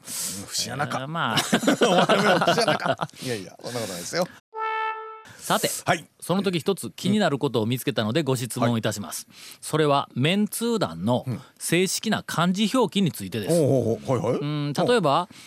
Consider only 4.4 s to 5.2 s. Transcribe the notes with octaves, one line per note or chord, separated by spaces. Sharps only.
A4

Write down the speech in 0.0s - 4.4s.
節穴か。えーまあ。いやいやそんなことないですよ。